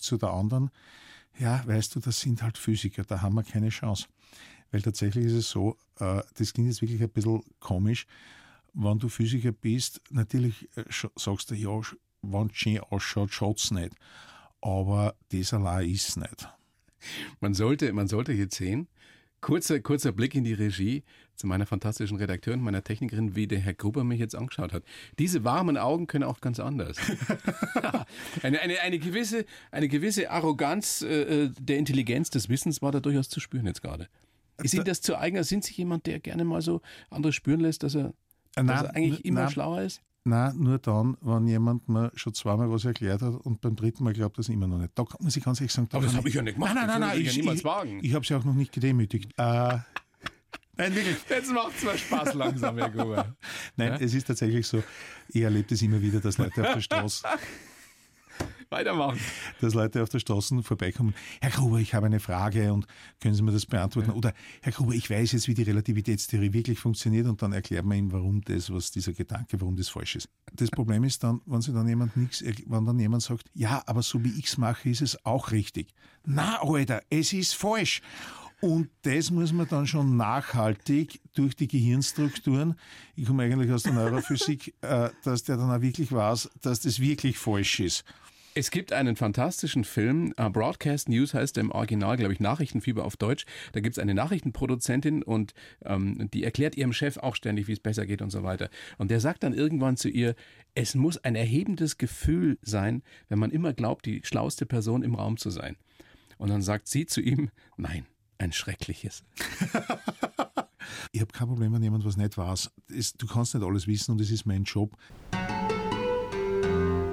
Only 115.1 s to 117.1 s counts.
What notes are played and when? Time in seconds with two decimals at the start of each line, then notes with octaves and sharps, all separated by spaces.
115.33 F#3
115.49 A4
115.69 A4
115.92 B4
116.32 G3
116.63 F2